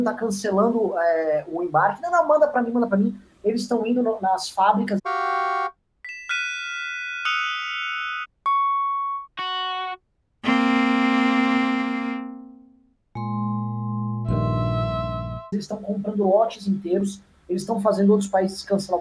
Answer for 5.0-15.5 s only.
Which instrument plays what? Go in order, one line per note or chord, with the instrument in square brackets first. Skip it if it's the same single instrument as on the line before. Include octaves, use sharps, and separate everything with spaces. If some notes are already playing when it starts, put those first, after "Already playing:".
[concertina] F#4 G4 F5 G5 C#6
[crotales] B6 E7
F6 F#6 B6 D#7 E7
D#6 E6 F#6 C#7 D#7 F7
[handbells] C#6
[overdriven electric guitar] F#4
[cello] A#3 C4
[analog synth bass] A#2 [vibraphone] G#3 C6
[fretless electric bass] A#1 G2 D#3 [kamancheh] E5 [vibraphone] C6